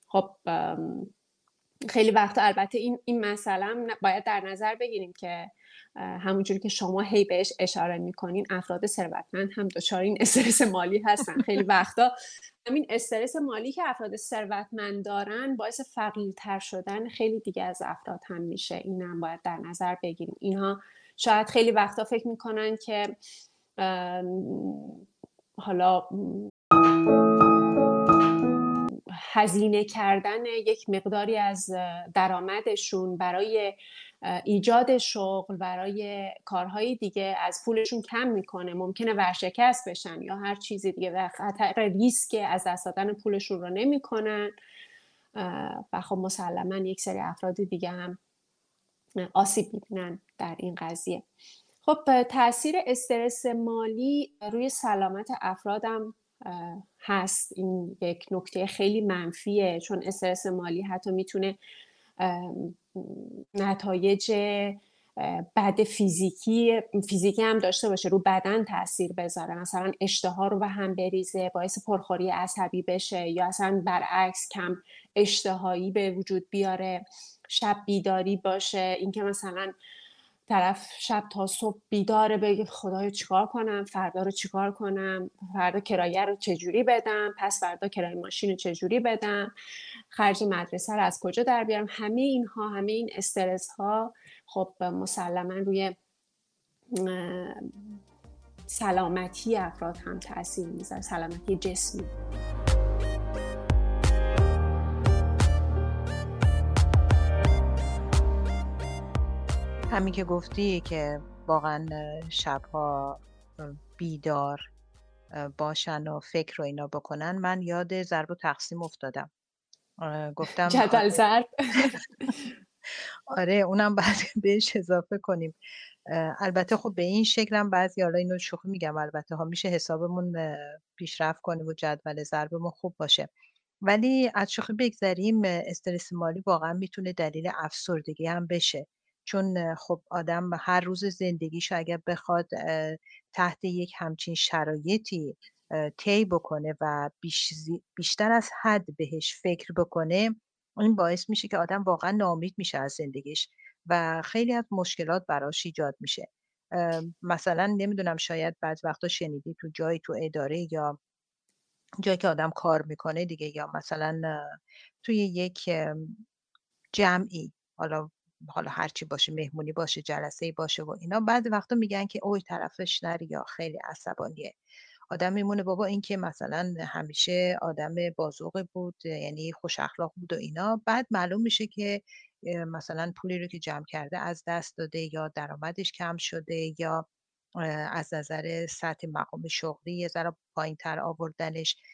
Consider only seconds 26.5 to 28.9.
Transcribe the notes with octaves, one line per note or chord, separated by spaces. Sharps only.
E3 D#6
A3 C#4
E3 D#6
A3 C#4
E3 D#6
B3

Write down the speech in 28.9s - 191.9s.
هزینه کردن یک مقداری از درآمدشون برای ایجاد شغل برای کارهای دیگه از پولشون کم می‌کنه. ممکنه ورشکست بشن یا هر چیزی دیگه. و خطر ریسک از دست دادن پولشون رو نمی‌کنن. و خب مسلما یک سری افراد دیگه هم آسیب می‌بینن در این قضیه. خب تاثیر استرس مالی روی سلامت افرادم هست. این یک نکته خیلی منفیه چون استرس مالی حتی می‌تونه نتایج بد فیزیکی فیزیکی هم داشته باشه رو بدن تاثیر بذاره. مثلا اشتها رو به هم بریزه باعث پرخوری عصبی بشه یا اصلا برعکس کم اشتهایی به وجود بیاره شب بیداری باشه. اینکه مثلا طرف شب تا صبح بیداره بگه خدایا چیکار کنم؟ فردا رو چیکار کنم؟ فردا کرایه رو چجوری بدم؟ پس فردا کرایه ماشین رو چجوری بدم؟ خرج مدرسه رو از کجا در بیارم؟ همه اینها همه این استرس ها خب مسلما روی سلامتی افراد هم تاثیر می‌ذاره سلامتی جسمی. همین که گفتی که واقعا شبها بیدار باشن و فکر رو اینا بکنن. من یاد ضرب و تقسیم افتادم. گفتم جدل آره. ضرب. آره اونم بعد بهش اضافه کنیم. البته خب به این شکل هم بعضی حالا اینو شوخی میگم البته ها میشه حسابمون پیشرفت کنیم و جدول ضربمون خوب باشه. ولی از شوخی بگذریم استرس مالی واقعا می‌تونه دلیل افسردگی هم بشه. چون خب آدم هر روز زندگیش اگر بخواد تحت یک همچین شرایطی طی بکنه و بیشتر از حد بهش فکر بکنه این باعث میشه که آدم واقعا نامید میشه از زندگیش و خیلی از مشکلات براش ایجاد میشه. مثلا نمی‌دونم شاید بعض وقتا شنیدی تو جایی تو اداره یا جایی که آدم کار می‌کنه دیگه یا مثلا توی یک جمعی حالا حالا هرچی باشه مهمونی باشه جلسه باشه و اینا بعد وقتا میگن که اوی طرفش نری یا خیلی عصبانیه. آدم میمونه بابا این که مثلا همیشه آدم بازوقی بود یعنی خوش اخلاق بود و اینا. بعد معلوم میشه که مثلا پولی رو که جمع کرده از دست داده یا درآمدش کم شده یا از نظر سطح مقام شغلی یه ذره پایین تر آوردنش